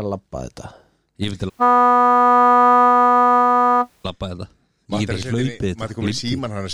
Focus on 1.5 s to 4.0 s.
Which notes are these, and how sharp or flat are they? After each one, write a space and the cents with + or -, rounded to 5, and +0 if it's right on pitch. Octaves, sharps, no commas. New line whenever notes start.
B3 -10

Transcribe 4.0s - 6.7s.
labba þetta Ég í- hlaupið Matti komið í síman hann að